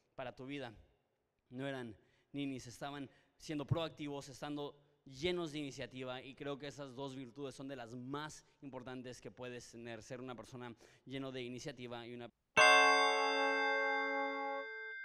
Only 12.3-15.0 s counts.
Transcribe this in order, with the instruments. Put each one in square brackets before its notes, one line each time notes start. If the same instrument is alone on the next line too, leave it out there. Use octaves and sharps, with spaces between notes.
[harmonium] C#4 [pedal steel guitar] A4 C#5 [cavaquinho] D#5 F#5 C6 [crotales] G6 C7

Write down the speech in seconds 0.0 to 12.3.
para tu vida. No eran ninis, estaban siendo proactivos, estando llenos de iniciativa y creo que esas dos virtudes son de las más importantes que puedes tener, ser una persona lleno de iniciativa y una